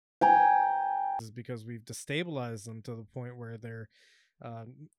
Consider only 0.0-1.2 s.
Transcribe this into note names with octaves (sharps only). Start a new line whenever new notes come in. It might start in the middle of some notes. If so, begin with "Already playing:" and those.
G5 G#5 A#5